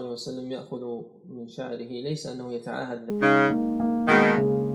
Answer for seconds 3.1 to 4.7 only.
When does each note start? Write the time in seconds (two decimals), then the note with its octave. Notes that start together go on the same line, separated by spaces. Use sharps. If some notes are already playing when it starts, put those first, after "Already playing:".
Already playing: G#3
3.21 C#3 D#4
3.50 A#3
3.80 A#3
4.08 B2 D#3 G#3
4.37 C#3